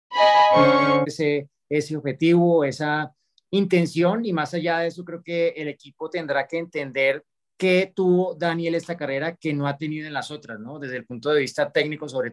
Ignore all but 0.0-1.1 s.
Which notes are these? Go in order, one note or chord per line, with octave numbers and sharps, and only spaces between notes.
D#5 G#5 B5
D3 C#4 C5 C#6